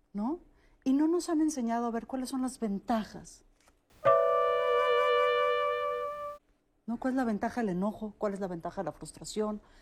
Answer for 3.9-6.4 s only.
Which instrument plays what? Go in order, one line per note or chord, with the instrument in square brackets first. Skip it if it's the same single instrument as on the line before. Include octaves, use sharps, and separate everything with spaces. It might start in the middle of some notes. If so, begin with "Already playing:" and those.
[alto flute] B4 [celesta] C#5 E5 D6 [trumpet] D5